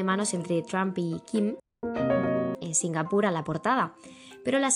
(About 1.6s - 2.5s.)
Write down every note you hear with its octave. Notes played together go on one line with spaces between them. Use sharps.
A#3
C3 D#5
C#5
F#3
D#5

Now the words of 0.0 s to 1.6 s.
manos entre Trump y Kim